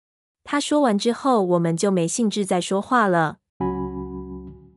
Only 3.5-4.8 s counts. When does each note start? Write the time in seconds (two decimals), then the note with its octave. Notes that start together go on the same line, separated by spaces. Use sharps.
3.60 C#2 F#3 C#4 F#4 G#5 B5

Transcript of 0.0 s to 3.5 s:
他说完之后，我们就没兴致再说话了。